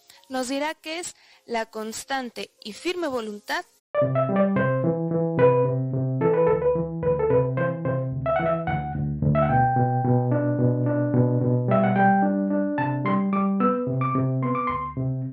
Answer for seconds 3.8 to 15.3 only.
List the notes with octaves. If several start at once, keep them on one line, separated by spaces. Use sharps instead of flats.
D5
C3
E5
G3
D5
C3 C5
E3
E3
C3 B4
C3
C3
E3 A4
B4
D2 A4
B4
E3
D2 B4
A4
C3 B4
E3 C5
C3 C5
D2
E5
E3 F#5
E5
D2 F#5
D2
D2
E5
F#5
B2 G5
B2
B2
D4
B2
D4
B2
B2
G3 E5
F#5
G3 G5
D4
D4
C3 A5
G3 C6
G3 D6
B3 E6
C3
D6
C3
B3 C6
D6
D2 C6
C3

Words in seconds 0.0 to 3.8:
Nos dirá que es la constante y firme voluntad